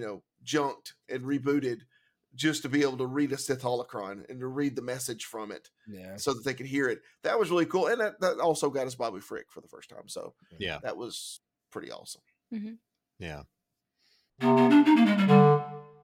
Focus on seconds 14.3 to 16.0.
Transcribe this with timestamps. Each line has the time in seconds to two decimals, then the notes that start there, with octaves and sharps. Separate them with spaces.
14.41 C3 B3
14.57 B3
14.70 D4
14.86 D#4
14.96 A#3
15.06 G#3
15.18 G3
15.28 D3 G3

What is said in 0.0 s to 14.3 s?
know junked and rebooted just to be able to read a Sith holocron and to read the message from it Yeah. so that they could hear it. That was really cool, and that, that also got us Babu Frick for the first time. So Yeah, that was pretty awesome. yeah.